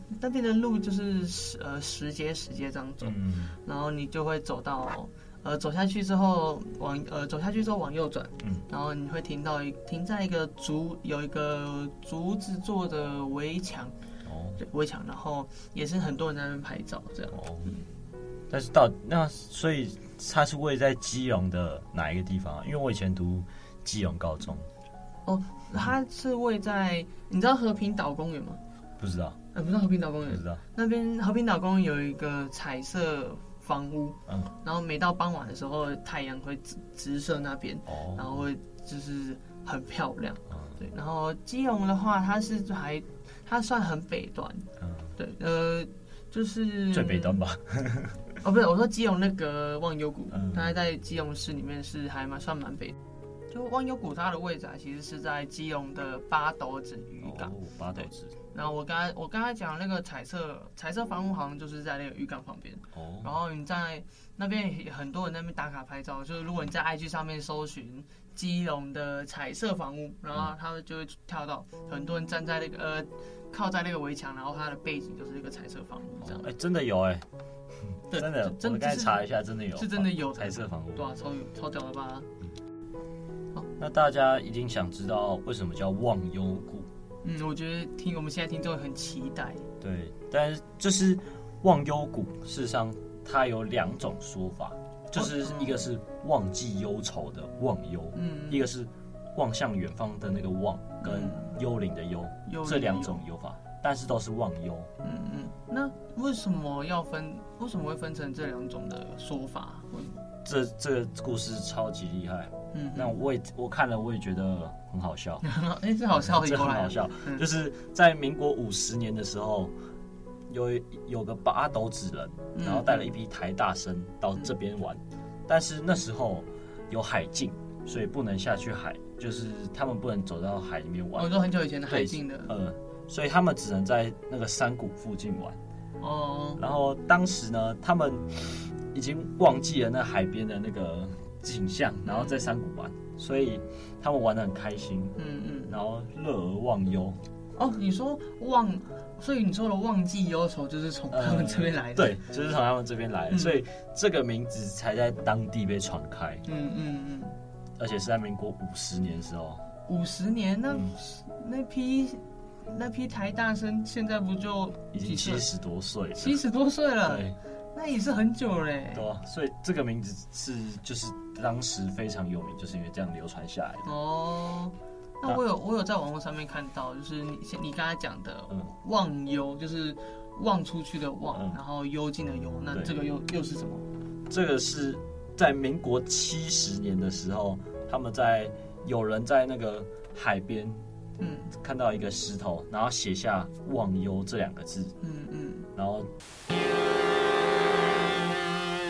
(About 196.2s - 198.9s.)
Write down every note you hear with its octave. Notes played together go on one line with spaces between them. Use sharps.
D2 F3 G4 G#4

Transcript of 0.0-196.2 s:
那边的路就是石呃石阶石阶这样走，嗯、然后你就会走到。呃，走下去之后往呃走下去之后往右转，嗯，然后你会停到一停在一个竹有一个竹子做的围墙，哦，对，围墙，然后也是很多人在那边拍照这样。哦，嗯，但是到那所以它是位在基隆的哪一个地方啊？因为我以前读基隆高中。哦，它是位在你知道和平岛公园吗？不知道，呃，不知道和平岛公园，不知道那边和平岛公园有一个彩色。房屋，嗯，然后每到傍晚的时候，太阳会直直射那边，哦，然后会就是很漂亮，嗯，对。然后基隆的话，它是还它算很北端，嗯，对，呃，就是最北端吧。哦，不是，我说基隆那个忘忧谷，嗯，它在基隆市里面是还蛮算蛮北。就忘忧谷它的位置啊，其实是在基隆的八斗子渔港。哦，八斗子。然后我刚才我刚才讲那个彩色彩色房屋，好像就是在那个渔港旁边。哦。然后你在 那边很多人在那边打卡拍照，就是如果你在 IG 上面搜寻 基隆的彩色房屋，然后他们就会跳到很多人站在那个呃靠在那个围墙，然后它的背景就是一个彩色房屋这样。哎，真的有哎。对，真的，我刚才查一下，真的有，是真的有彩色房屋。对啊，超有超屌的吧？那大家一定想知道为什么叫忘忧谷？嗯，我觉得听我们现在听众很期待。对，但是就是忘忧谷，事实上它有两种说法，就是一个是忘记忧愁的忘忧，嗯，一个是望向远方的那个望跟幽灵的幽，嗯、这两种忧法，但是都是忘忧。嗯嗯，那为什么要分？为什么会分成这两种的说法？这这个故事超级厉害，嗯，那我也我看了，我也觉得很好笑。哎，这 好笑，这很好笑。就是在民国五十年的时候，有有个八斗子人，然后带了一批台大生到这边玩，但是那时候有海禁，所以不能下去海，就是他们不能走到海里面玩。哦，说很久以前的海禁的，嗯，所以他们只能在那个山谷附近玩。哦，然后当时呢，他们。已经忘记了那海边的那个景象，然后在山谷玩，所以他们玩的很开心。嗯嗯，然后乐而忘忧。哦，你说忘，所以你说的忘记忧愁就是从他们这边来的。对，就是从他们这边来的，所以这个名字才在当地被传开。嗯嗯嗯，而且是在民国五十年的时候。五十年？那那批那批台大生现在不就已经七十多岁？七十多岁了。对。那也是很久嘞，对啊，所以这个名字是就是当时非常有名，就是因为这样流传下来的。哦，那我有我有在网络上面看到，就是你你刚才讲的“忘忧”，就是望出去的望，然后幽静的幽，那这个又又是什么？这个是在民国七十年的时候，他们在有人在那个海边，嗯，看到一个石头，然后写下“忘忧”这两个字，嗯嗯，然后。